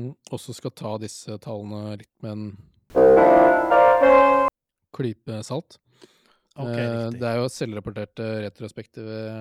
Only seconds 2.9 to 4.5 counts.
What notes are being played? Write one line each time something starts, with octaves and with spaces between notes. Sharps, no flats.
C2
D#3 F3 A#3 D4 E4
A#4 C5 D5 F5
C#4 C5